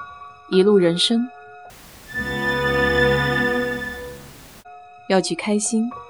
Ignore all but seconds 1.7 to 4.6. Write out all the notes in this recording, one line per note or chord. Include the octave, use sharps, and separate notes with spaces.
C#2 B3 A6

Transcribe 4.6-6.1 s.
要去开心，